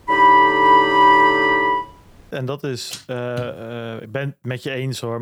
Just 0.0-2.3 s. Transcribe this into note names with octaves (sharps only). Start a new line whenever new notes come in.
A2 D3 D#4 G4 B5